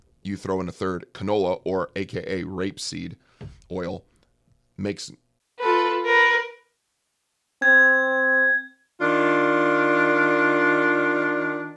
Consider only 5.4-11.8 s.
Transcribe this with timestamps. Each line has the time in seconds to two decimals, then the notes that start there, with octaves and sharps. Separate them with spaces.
5.59 F4 A4 B4
6.05 A#4 B4
7.62 C4 G#6
9.01 D#3 D4 F4